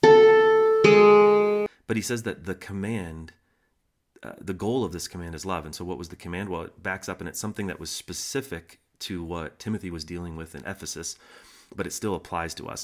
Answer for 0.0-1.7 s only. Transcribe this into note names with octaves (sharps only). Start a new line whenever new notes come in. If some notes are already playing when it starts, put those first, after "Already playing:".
A4
G#3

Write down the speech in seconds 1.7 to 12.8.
but he says that the command, uh, the goal of this command is love. And so, what was the command? Well, it backs up and it's something that was specific to what Timothy was dealing with in Ephesus, but it still applies to us.